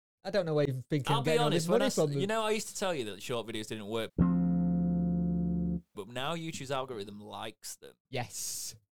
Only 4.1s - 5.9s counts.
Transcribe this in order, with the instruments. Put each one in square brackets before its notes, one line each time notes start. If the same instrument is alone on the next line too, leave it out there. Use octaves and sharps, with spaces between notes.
[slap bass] D2 F3 C4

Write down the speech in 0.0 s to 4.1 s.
I don't know where he's thinking I'll be honest. this When I, you know, I used to tell you that short videos didn't work,